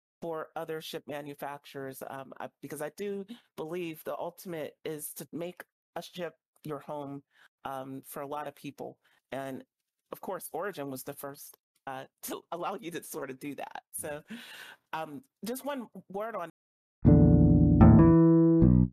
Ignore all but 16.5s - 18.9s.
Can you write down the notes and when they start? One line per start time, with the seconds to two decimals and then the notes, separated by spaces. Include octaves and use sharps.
17.05 A#1 E2 D3
17.81 D#2 A2
17.99 E3
18.62 B1